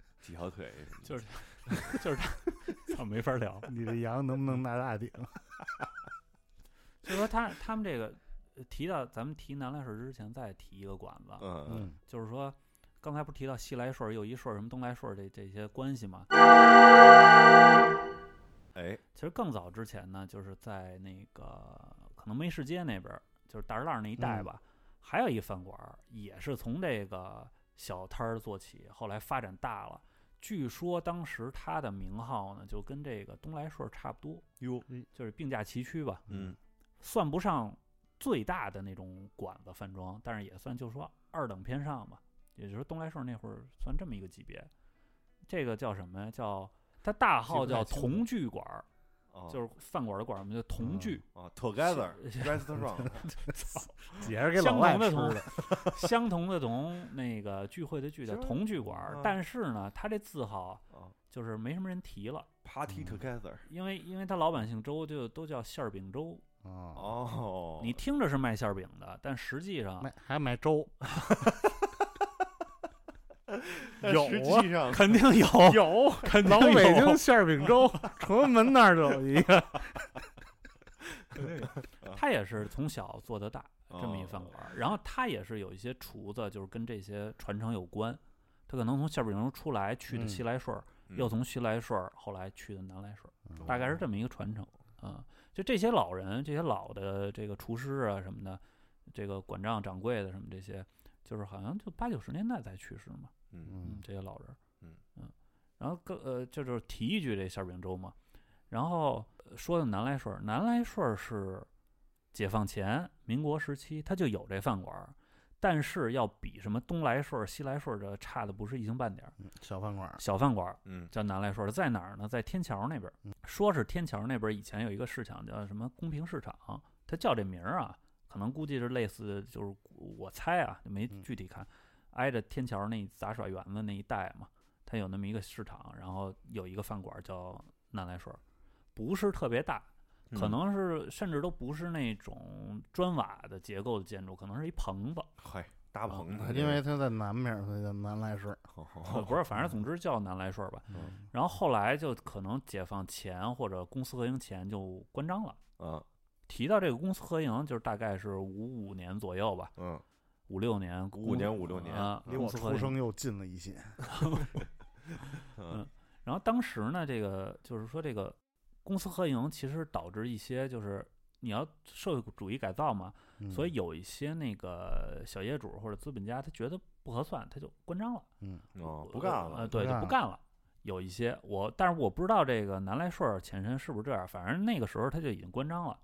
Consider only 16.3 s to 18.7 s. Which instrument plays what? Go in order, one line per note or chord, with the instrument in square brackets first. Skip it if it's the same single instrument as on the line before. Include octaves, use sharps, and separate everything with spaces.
[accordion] E3 A#3 G4 F#6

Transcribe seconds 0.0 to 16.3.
几条腿？就是就是他，操，没法聊。你的羊能不能拿大顶？就说他他们这个呃提到咱们提南来顺之前，再提一个馆子，嗯，嗯就是说刚才不是提到西来顺、右一顺、什么东来顺这这些关系嘛？